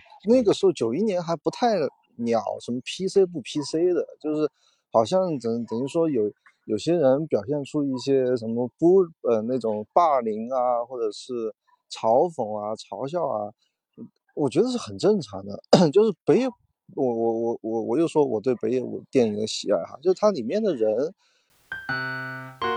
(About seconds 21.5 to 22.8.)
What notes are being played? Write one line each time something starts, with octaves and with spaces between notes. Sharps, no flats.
G6
C3 F#6
A#3 F#4 C6